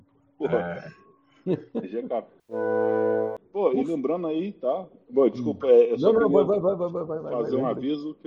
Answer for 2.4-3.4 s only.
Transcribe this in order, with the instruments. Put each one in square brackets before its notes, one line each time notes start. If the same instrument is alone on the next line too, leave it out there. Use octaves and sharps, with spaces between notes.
[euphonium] A2 [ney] B4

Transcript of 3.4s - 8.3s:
Pô, e lembrando aí, tá? Bom, desculpa, é, não, não, vai, vai, vai, vai, vai, vai, fazer um aviso que